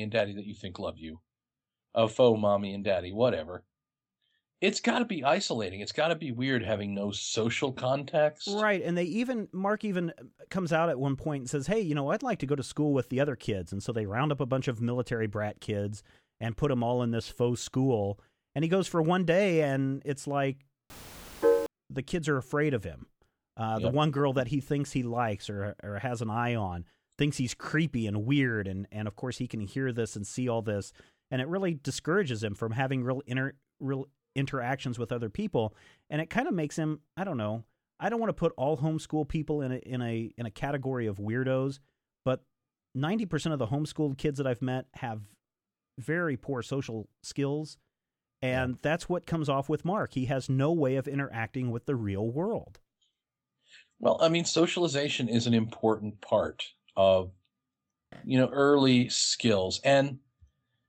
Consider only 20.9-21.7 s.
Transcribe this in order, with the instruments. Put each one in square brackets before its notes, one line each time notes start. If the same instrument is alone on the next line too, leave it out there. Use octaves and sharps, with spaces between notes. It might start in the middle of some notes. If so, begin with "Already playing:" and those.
[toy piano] D#4 F#4 A#4 C#5